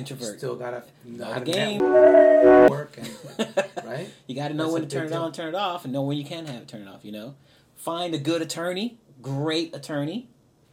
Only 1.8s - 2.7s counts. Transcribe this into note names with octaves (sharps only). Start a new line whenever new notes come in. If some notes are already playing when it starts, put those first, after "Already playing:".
Already playing: D4 F#4 B4
D#5
E5
D#5
D4 F#4 B4